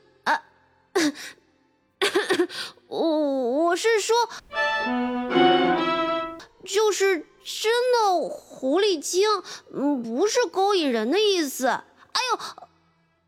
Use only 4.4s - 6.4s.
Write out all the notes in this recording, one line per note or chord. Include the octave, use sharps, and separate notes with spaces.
D5 E5 A5
B3
D#3 F3 C4 C#4 F#4 F#5
E4 E5